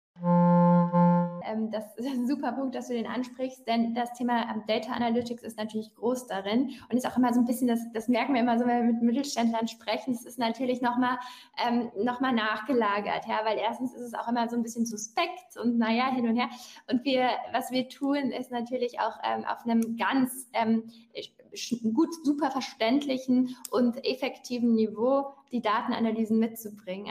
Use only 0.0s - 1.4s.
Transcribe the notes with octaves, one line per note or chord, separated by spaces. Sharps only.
F3
F3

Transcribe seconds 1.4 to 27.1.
Ähm, das ist ein super Punkt, dass du den ansprichst, denn das Thema ähm, Data Analytics ist natürlich groß darin und ist auch immer so ein bisschen, das, das merken wir immer so, wenn wir mit Mittelständlern sprechen, es ist natürlich nochmal ähm, noch nachgelagert, ja, weil erstens ist es auch immer so ein bisschen suspekt und naja, hin und her. Und wir, was wir tun, ist natürlich auch ähm, auf einem ganz ähm, gut, super verständlichen und effektiven Niveau die Datenanalysen mitzubringen.